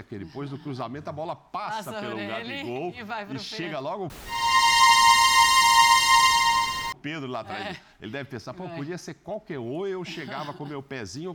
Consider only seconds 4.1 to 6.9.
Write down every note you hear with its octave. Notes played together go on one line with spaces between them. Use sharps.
A#5 C6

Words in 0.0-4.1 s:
Porque depois do cruzamento a bola passa, passa pelo Gabigol e, e chega logo o